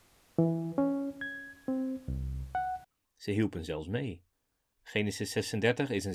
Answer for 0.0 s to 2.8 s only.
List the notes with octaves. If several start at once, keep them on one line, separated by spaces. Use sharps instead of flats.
E3
C#4
G#6
C4
C2
F#5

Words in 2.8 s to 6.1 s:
Ze hielpen zelfs mee. Genesis 36 is een